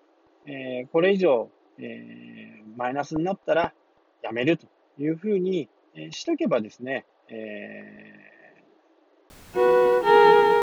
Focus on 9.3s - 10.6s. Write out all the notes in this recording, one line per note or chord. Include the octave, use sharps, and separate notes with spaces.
F#4 B4
G#4 A#4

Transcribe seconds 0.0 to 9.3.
えー、これ以上、えー、マイナスになったらやめるというふうに、え、しとけばですね、えー、